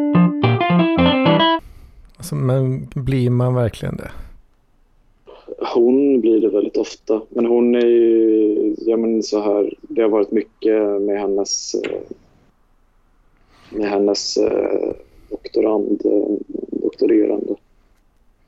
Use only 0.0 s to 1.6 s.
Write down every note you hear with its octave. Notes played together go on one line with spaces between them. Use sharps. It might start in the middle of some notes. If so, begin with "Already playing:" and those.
Already playing: D4
F3
A#2 G4
F4
F3
E4
F2 C4
D4
C4
E3 G3 D4
E4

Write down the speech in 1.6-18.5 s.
alltså, men blir man verkligen det? Hon blir det väldigt ofta. Men hon är ju, ja men så här, det har varit mycket med hennes, med hennes eh, doktorand, eh, doktorerande.